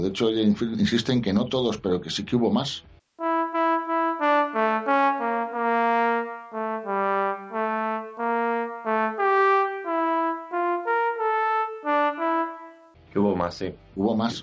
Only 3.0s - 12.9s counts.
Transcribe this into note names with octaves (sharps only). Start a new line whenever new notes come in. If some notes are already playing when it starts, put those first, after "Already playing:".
E4
E4
E4
D4
A3
C#4
A#3
A#3
A3
G3
A3
A#3
A3
G4
E4
F4
A#4
A4
D4
E4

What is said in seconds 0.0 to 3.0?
De hecho, ella insiste en que no todos, pero que sí que hubo más.